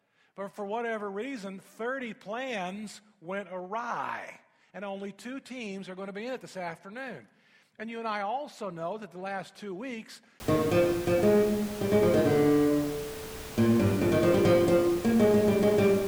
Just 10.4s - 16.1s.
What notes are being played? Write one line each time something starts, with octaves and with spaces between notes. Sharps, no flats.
D#3
F3
F3
G#3
G3
G#3
F3
D#3
D3
A#2
G2
F2
D#3
F3
G3
F3
F3
A#3
G#3
G#3
G3
G#3
G3